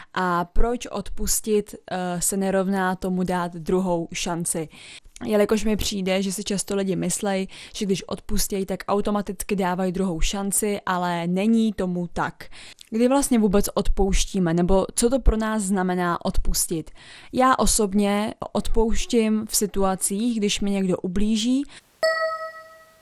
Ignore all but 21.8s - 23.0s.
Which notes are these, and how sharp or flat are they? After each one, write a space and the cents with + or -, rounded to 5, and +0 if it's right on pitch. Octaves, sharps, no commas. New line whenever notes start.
E5 -45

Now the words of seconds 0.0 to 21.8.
a proč odpustit uh, se nerovná tomu dát druhou šanci. Jelikož mi přijde, že si často lidi myslejí, že když odpustějí, tak automaticky dávají druhou šanci, ale není tomu tak. Kdy vlastně vůbec odpouštíme, nebo co to pro nás znamená odpustit? Já osobně odpouštím v situacích, když mi někdo ublíží,